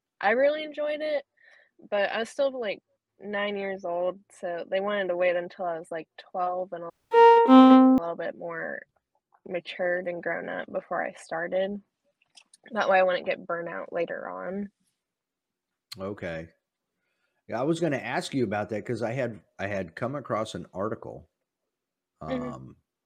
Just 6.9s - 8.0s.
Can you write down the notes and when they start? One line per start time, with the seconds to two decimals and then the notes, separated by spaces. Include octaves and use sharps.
7.12 A#4
7.47 C4